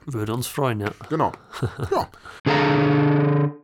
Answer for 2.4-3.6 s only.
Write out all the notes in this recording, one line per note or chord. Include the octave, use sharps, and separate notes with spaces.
D3 G#4 A4 C#5 F5 A#5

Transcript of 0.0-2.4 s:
Würde uns freuen, ja. Genau. ja.